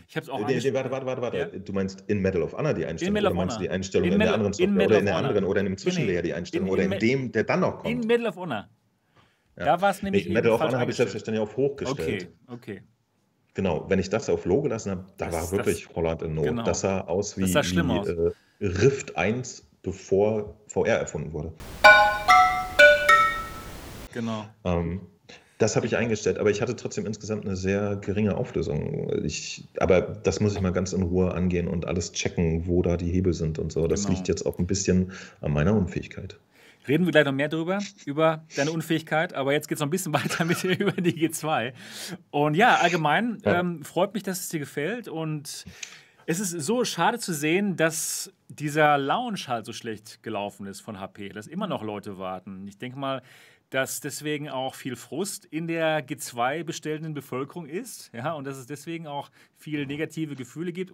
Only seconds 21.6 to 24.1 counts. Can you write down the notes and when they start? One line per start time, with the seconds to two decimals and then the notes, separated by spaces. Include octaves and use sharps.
21.84 D#5 G#5 C6 F#6
22.28 F#5 D6 E6 B6 C7
22.79 D5 F#6 D7 E7 F#7
23.09 E6 A#6 C#7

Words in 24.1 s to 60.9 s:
Genau. Ähm, das habe ich eingestellt, aber ich hatte trotzdem insgesamt eine sehr geringe Auflösung. Ich, aber das muss ich mal ganz in Ruhe angehen und alles checken, wo da die Hebel sind und so. Das genau. liegt jetzt auch ein bisschen an meiner Unfähigkeit. Reden wir gleich noch mehr drüber, über deine Unfähigkeit. Aber jetzt geht es noch ein bisschen weiter mit dir über die G2. Und ja, allgemein ja. Ähm, freut mich, dass es dir gefällt. Und es ist so schade zu sehen, dass dieser Lounge halt so schlecht gelaufen ist von HP, dass immer noch Leute warten. Ich denke mal, dass deswegen auch viel Frust in der G2 bestellenden Bevölkerung ist, ja, und dass es deswegen auch viel negative Gefühle gibt.